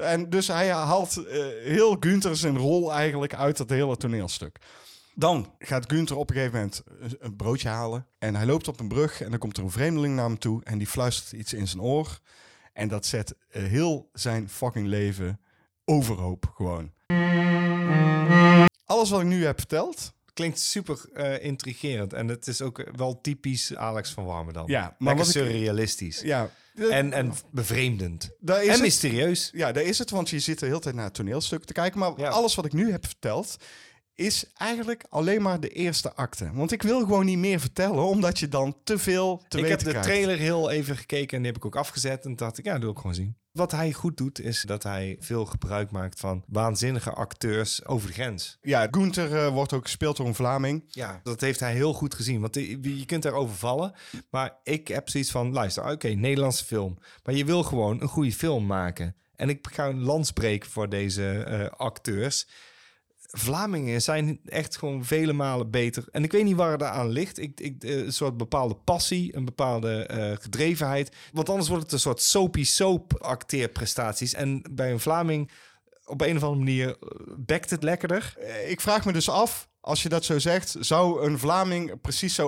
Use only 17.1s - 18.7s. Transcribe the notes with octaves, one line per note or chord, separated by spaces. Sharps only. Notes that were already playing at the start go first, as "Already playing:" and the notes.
Already playing: F3
D#3
F3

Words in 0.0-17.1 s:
En dus hij haalt heel Gunther zijn rol eigenlijk uit dat hele toneelstuk. Dan gaat Gunther op een gegeven moment een- broodje halen. En hij loopt op een brug en dan komt er een vreemdeling naar hem toe. En die fluistert iets in zijn oor. En dat zet heel zijn fucking leven overhoop gewoon.